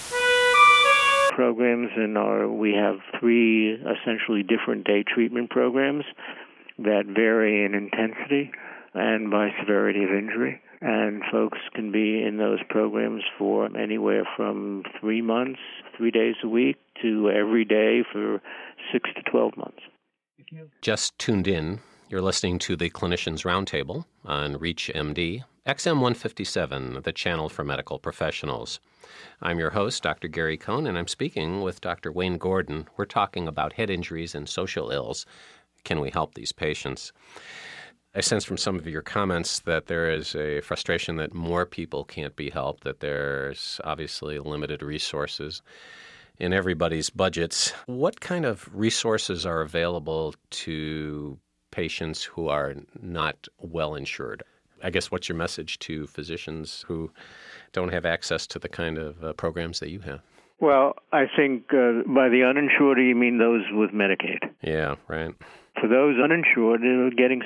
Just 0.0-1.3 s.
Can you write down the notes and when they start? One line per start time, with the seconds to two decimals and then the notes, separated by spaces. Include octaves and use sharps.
0.13 B4
0.54 D6
0.85 C#5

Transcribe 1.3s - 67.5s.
programs, and our, we have three essentially different day treatment programs that vary in intensity and by severity of injury and folks can be in those programs for anywhere from three months, three days a week, to every day for six to 12 months. Just tuned in. You're listening to the Clinicians Roundtable on ReachMD, XM157, the channel for medical professionals. I'm your host, Dr. Gary Cohn, and I'm speaking with Dr. Wayne Gordon. We're talking about head injuries and social ills. Can we help these patients? I sense from some of your comments that there is a frustration that more people can't be helped, that there's obviously limited resources in everybody's budgets. What kind of resources are available to patients who are not well insured? I guess what's your message to physicians who don't have access to the kind of uh, programs that you have? Well, I think uh, by the uninsured, you mean those with Medicaid. Yeah, right. For those uninsured, getting